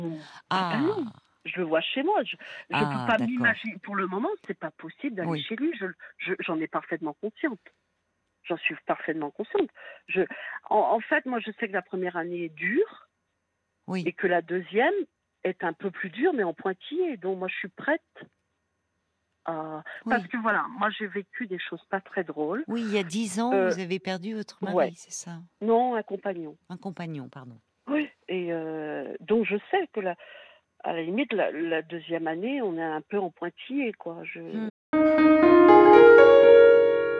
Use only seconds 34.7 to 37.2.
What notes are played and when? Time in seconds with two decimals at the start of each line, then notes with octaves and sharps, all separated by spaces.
34.93 D#4
35.18 D#4
35.43 F4
35.68 G#4
35.85 G#4
35.93 A#4
36.18 C#5
36.43 A#4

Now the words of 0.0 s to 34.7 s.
Non. Ah, Ah non. Je le vois chez moi. Je ne Ah, peux pas d'accord. m'imaginer. Pour le moment, c'est pas possible d'aller Oui. chez lui. Je, je- j'en ai parfaitement consciente. J'en suis parfaitement consciente. Je, en, en fait, moi, je sais que la première année est dure oui. et que la deuxième est un peu plus dure, mais en pointillé. Donc, moi, je suis prête. À... Oui. Parce que voilà, moi, j'ai vécu des choses pas très drôles. Oui, il y a dix ans, Euh, vous avez perdu votre mari, ouais. c'est ça? Non, un compagnon. Un compagnon, pardon. Oui. Et euh, donc, je sais que la, à la limite, la, la deuxième année, on est un peu en pointillé, quoi. Je, Hmm.